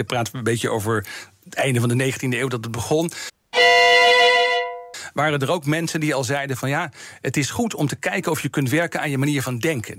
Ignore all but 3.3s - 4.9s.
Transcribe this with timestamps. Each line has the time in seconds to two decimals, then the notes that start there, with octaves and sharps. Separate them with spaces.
3.54 B4 F5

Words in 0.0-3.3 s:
daar praten we een beetje over het einde van de 19e eeuw dat het begon,